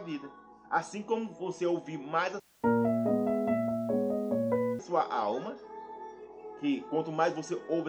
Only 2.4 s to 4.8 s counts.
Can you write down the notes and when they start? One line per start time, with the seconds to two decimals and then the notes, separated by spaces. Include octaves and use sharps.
2.64 A#2 A#4
2.85 E5
3.05 G#3 B3 D#5
3.27 E5
3.47 A#2 E5
3.68 E5
3.89 G#3 B3 C#5
4.10 D#5
4.31 A#2 C#5
4.52 B4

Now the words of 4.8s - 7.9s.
sua alma, que quanto mais você ouve